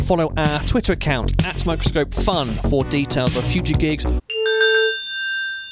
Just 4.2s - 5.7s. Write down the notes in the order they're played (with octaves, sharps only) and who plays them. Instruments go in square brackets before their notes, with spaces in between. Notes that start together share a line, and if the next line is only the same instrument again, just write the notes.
[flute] A4 [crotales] F7
[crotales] G6
G6
G6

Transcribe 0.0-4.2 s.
Follow our Twitter account at Microscope Fun for details of future gigs,